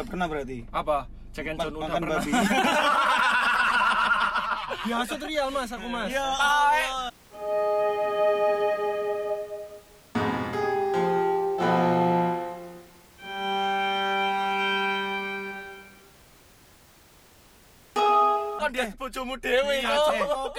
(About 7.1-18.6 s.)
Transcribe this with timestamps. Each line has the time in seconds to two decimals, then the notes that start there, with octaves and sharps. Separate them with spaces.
7.34 G#4 D#5
10.15 F2 G#2 B2
10.53 G4 G#4
10.94 F3
11.58 B1 B2 F3 A4
13.24 G3 G5
17.96 G#4 E5 D#6